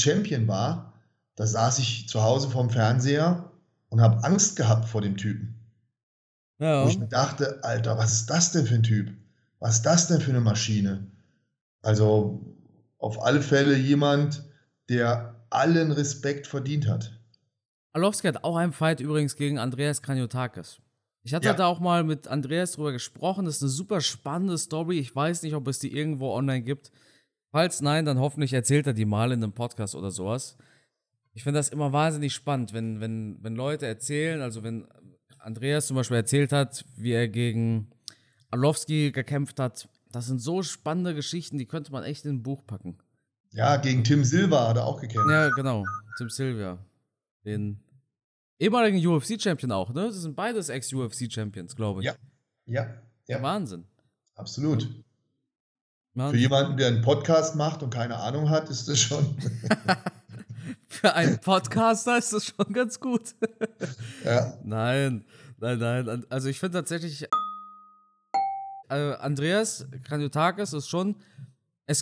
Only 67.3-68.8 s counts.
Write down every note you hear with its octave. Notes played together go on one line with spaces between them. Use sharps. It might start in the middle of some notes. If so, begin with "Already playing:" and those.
D#6
G5